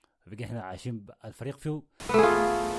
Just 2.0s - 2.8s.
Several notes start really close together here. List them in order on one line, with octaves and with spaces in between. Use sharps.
B3 A3 G#4 F4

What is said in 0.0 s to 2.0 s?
بقى إحنا عايشين الفريق فيه